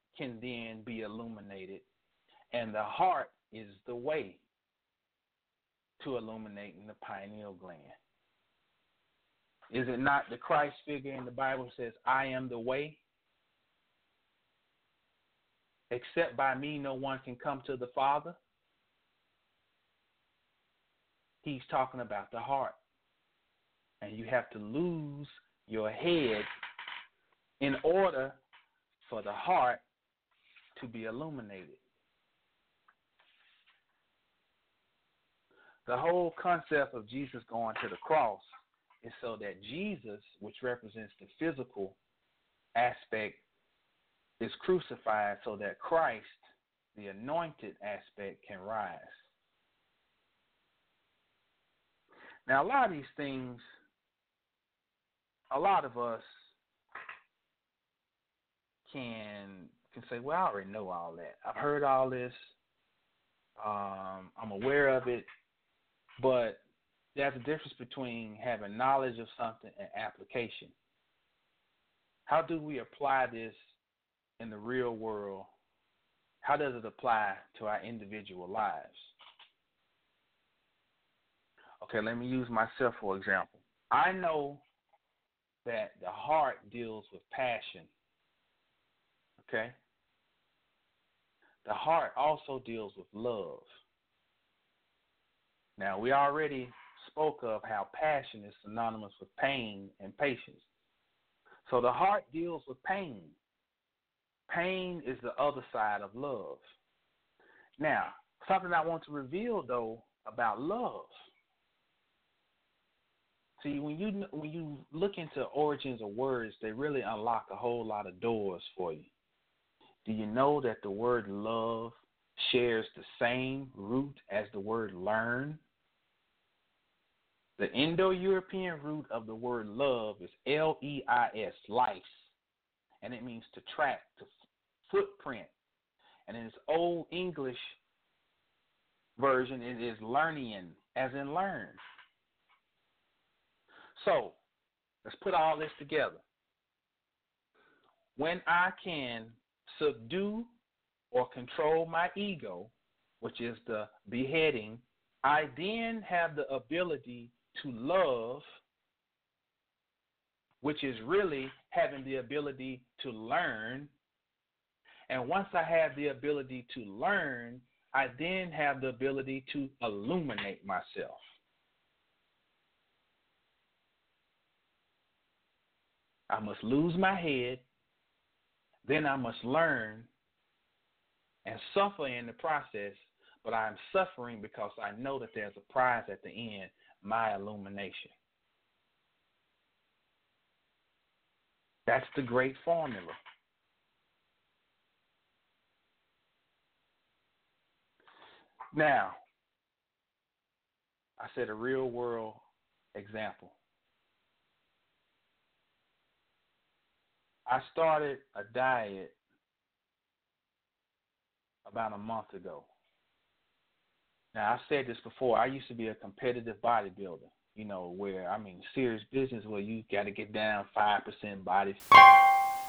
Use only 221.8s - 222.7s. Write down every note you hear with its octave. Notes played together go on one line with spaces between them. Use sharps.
G5 C6 C#6